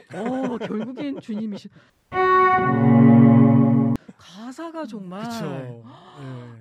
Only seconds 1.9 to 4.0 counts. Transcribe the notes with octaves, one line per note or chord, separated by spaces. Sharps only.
F#4
A#2 C#3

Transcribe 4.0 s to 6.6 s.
가사가 정말. 예.